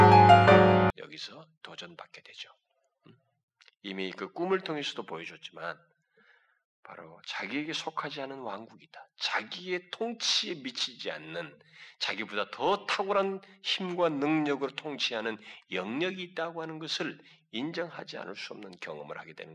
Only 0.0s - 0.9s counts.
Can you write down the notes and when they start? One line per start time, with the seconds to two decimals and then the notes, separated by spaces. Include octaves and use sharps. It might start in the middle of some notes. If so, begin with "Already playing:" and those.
Already playing: G#2 F#3 A5
0.12 G#5
0.29 F5
0.47 G#2 F#3 D5